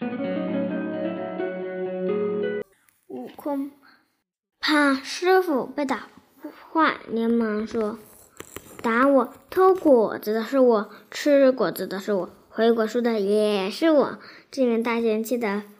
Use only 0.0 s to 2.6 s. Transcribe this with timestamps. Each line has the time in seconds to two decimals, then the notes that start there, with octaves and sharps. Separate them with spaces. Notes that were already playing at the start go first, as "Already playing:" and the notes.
0.01 A2 B3
0.12 B3
0.19 C#4
0.24 F#3
0.36 D#4
0.48 A2
0.54 C#4
0.71 A2 D#4
0.94 F#3
1.05 E4
1.17 F#3
1.40 F#3 F#4
1.62 F#3
1.86 F#3
2.09 A2 G#4
2.32 A2
2.43 B4